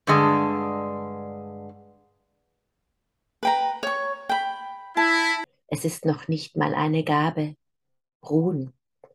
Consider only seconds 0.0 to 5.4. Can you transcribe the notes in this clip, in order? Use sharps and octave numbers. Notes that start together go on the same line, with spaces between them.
G2 D3 G#3
B4 G5 A#5
C#5 C#6
G5 B5
E4 A5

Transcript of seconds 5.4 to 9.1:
es ist noch nicht mal eine Gabe, ruhen,